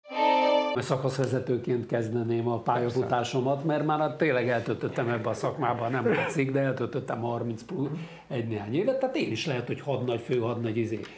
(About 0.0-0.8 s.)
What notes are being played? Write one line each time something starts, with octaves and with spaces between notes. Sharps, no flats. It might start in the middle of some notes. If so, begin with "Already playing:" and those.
C4 D#4 A4 D5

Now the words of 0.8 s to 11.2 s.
vagy szakaszvezetőként kezdeném a pályafutásomat, mert már hát tényleg eltöltöttem ebbe a szakmába, nem látszik, de eltöltöttem 30 plusz egy néhány évet, tehát én is lehet, hogy hadnagy, főhadnagy izé,